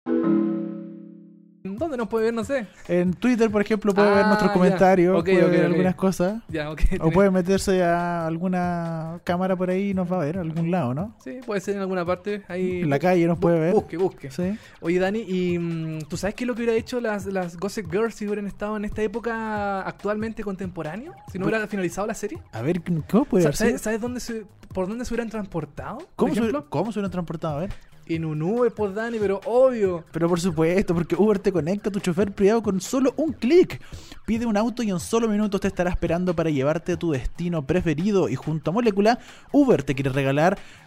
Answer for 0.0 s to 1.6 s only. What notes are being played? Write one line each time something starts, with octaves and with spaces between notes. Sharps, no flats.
B3 E4 G4 A4 B4
F3 G#3 D4 E4 C#5